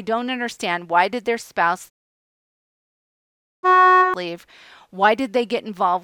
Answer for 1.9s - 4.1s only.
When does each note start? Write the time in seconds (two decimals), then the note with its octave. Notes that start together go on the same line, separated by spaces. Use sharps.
3.64 F#4